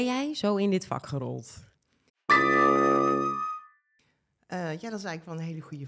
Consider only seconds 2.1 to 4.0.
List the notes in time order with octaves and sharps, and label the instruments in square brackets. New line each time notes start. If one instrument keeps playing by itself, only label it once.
[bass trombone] C#2 [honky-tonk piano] D6 A6 B6 [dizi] D#6